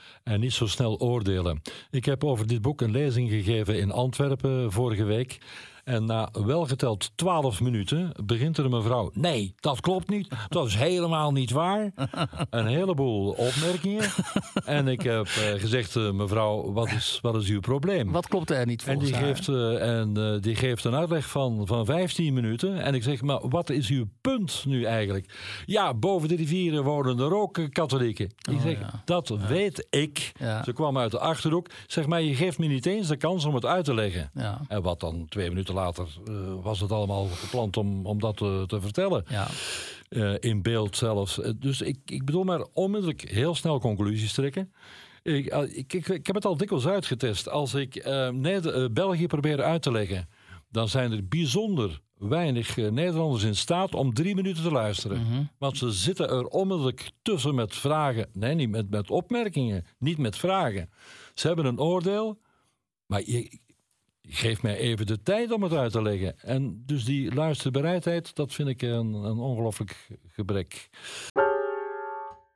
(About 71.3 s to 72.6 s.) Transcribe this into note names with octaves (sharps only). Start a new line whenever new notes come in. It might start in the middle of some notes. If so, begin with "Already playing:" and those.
G4 G#4 C#5 A5 F6 G6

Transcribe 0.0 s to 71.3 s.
en niet zo snel oordelen. Ik heb over dit boek een lezing gegeven in Antwerpen vorige week. En na welgeteld 12 minuten begint er een mevrouw. Nee, dat klopt niet. Dat is helemaal niet waar. Een heleboel opmerkingen. En ik heb uh, gezegd, uh, mevrouw, wat is, wat is uw probleem? Wat klopt er niet en die haar? geeft, uh, en die geeft een uitleg van, van 15 minuten. En ik zeg, maar wat is uw punt nu eigenlijk? Ja, boven de rivieren wonen er ook katholieken. Ik oh, zeg, ja. dat ja. weet ik. Ja. Ze kwam uit de Achterhoek. Zeg maar, je geeft me niet eens de kans om het uit te leggen. En wat dan twee minuten later was het allemaal gepland om, om dat te, te vertellen. Ja. in beeld zelfs. dus ik, ik bedoel maar onmiddellijk heel snel conclusies trekken. Ik, ik, ik, ik, heb het al dikwijls uitgetest. Als ik uh, België probeer uit te leggen, dan zijn er bijzonder weinig eh, Nederlanders in staat om drie minuten te luisteren. Mhm. Want ze zitten er onmiddellijk tussen met vragen. Nee, niet met, met opmerkingen, niet met vragen. Ze hebben een oordeel, maar je, geef mij even de tijd om het uit te leggen. En dus die luisterbereidheid, dat vind ik een, een ongelooflijk gebrek.